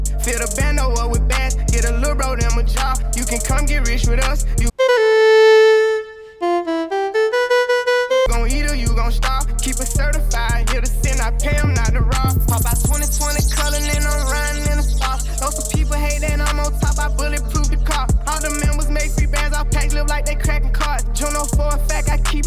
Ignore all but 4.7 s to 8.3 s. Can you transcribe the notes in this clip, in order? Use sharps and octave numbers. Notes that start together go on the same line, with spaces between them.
C5
B4
A4
F4
E4
G4
A4
B4
B4
B4
B4
C5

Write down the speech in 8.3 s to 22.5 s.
gon' eat or you gon' starve. Keep it certified. Here to sin, I pay them not to rob. Pop out 2020 color, and I'm riding in the sauce. Those some people hate that I'm on top. I bulletproof the car. All the members make free packs live like they cracking cards. Juno for a fact, I keep